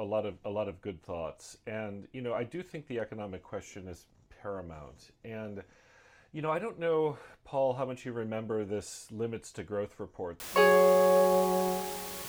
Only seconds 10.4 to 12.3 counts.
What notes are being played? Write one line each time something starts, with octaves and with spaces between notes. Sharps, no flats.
F#3 G#4 C#5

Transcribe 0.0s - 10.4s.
lot of a lot of good thoughts. And you know i do think the economic question is paramount. And you know, I don't know, Paul, how much you remember this limits to growth report